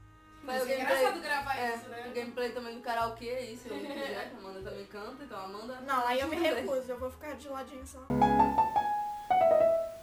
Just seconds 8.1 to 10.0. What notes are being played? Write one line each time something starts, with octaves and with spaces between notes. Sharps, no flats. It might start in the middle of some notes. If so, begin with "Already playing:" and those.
Already playing: C#2 C#3 G#3 B3
G#5
A5
A5
G#5
F#5
E5
D#5
E5